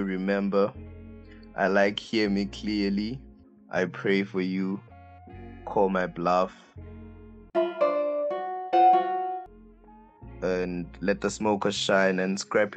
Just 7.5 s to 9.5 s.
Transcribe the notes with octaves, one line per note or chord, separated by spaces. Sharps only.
F4 E5 B5
D4 C5 D5
F#4
F4 C5 F#5
F4 F#4